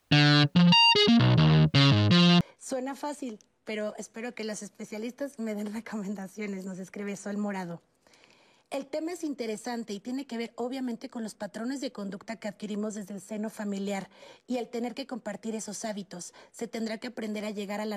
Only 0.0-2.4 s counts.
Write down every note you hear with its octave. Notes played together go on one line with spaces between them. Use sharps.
D3
F3
A#5
G#4
A#3
B1
D#2
C#3
G#2
F3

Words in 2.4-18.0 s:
Suena fácil, pero espero que los especialistas me den recomendaciones, nos escribe Sol Morado. El tema es interesante y tiene que ver obviamente con los patrones de conducta que adquirimos desde el seno familiar y al tener que compartir esos hábitos, se tendrá que aprender a llegar a la